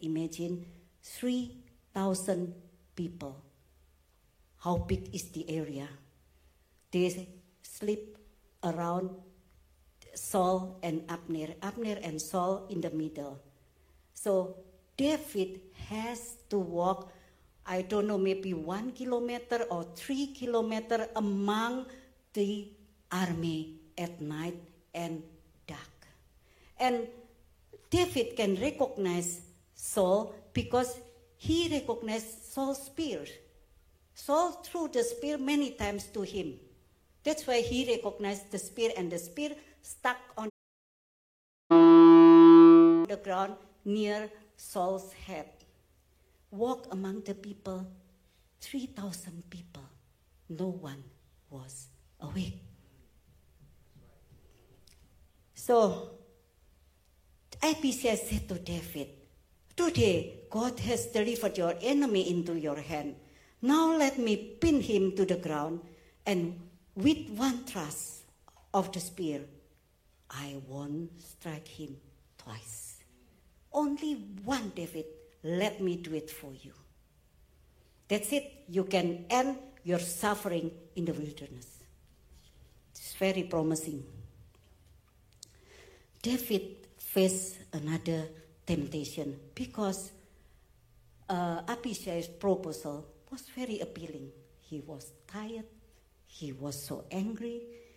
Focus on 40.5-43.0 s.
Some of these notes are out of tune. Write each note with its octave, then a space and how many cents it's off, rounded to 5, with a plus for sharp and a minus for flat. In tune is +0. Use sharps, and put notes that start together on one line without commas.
E3 +15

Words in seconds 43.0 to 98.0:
the ground near Saul's head. Walk among the people, 3,000 people. No one was awake. So, Abishai said to David, Today, God has delivered your enemy into your hand. Now let me pin him to the ground, and with one thrust of the spear, I won't strike him twice. Only one, David. Let me do it for you. That's it. You can end your suffering in the wilderness. It's very promising. David faced another temptation because uh, Abishai's proposal was very appealing. He was tired, he was so angry,